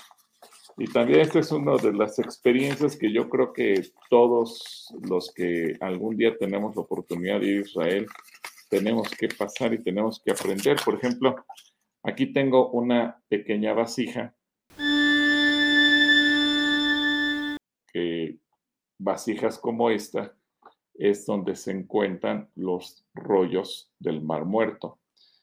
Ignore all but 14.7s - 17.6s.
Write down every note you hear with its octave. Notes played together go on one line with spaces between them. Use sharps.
D4 A6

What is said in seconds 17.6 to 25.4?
que vasijas como esta, es donde se encuentran los rollos del Mar Muerto.